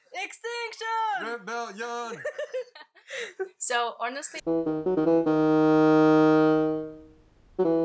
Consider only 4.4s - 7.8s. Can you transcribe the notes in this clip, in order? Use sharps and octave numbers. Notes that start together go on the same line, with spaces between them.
E3
D#3
F#3
D#3
E3
D#3
F#3
E3